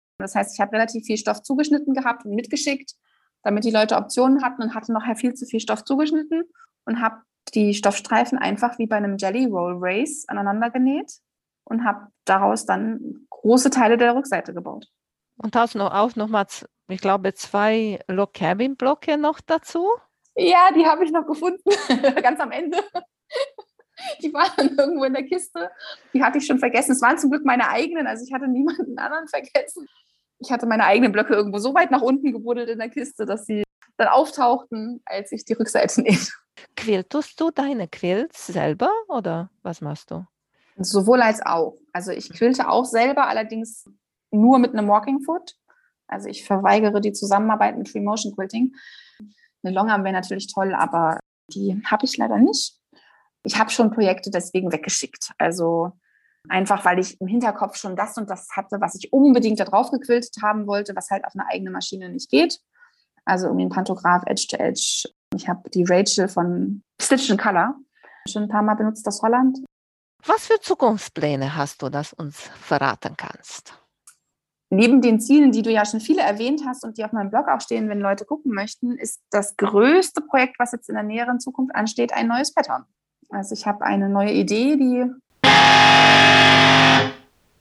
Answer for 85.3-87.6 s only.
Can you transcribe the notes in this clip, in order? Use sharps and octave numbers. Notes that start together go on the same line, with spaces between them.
C4 G#4